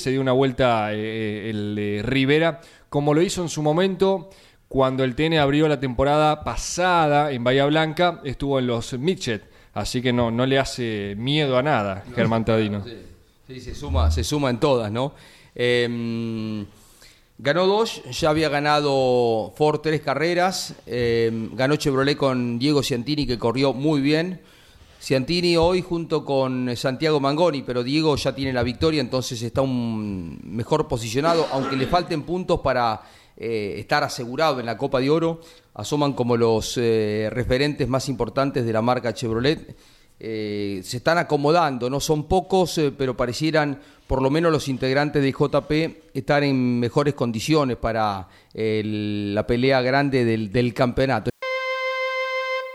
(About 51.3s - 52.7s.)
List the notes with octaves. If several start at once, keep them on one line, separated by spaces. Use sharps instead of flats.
C5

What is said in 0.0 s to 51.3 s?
Se dio una vuelta eh, el de Rivera, como lo hizo en su momento. Cuando el TN abrió la temporada pasada en Bahía Blanca, estuvo en los Midget. Así que no, no le hace miedo a nada, Germán Tadino. Sí, sí, se suma, se suma en todas, ¿no? Eh, ganó dos, ya había ganado Ford tres carreras, eh, ganó Chevrolet con Diego Ciantini que corrió muy bien. Ciantini hoy junto con Santiago Mangoni, pero Diego ya tiene la victoria, entonces está un mejor posicionado, aunque le falten puntos para eh, estar asegurado en la Copa de Oro, asoman como los eh, referentes más importantes de la marca Chevrolet. Eh, se están acomodando, no son pocos, eh, pero parecieran por lo menos los integrantes de JP estar en mejores condiciones para la pelea grande del, del campeonato.